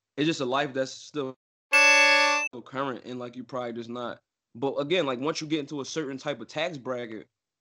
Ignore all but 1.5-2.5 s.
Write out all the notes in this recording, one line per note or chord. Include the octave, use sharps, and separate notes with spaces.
D4 C#5 E7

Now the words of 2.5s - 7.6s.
current and like you probably just not. But again, like once you get into a certain type of tax bracket,